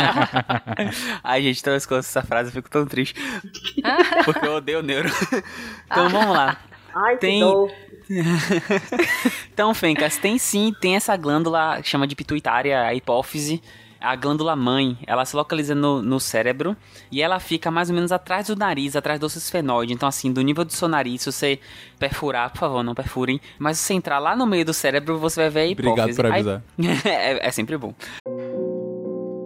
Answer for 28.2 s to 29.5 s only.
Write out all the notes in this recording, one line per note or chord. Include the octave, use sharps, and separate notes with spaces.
B2 C5
F#3 A3 C4 D#4 C5
B2
F#3 A3 C4 D#4 C5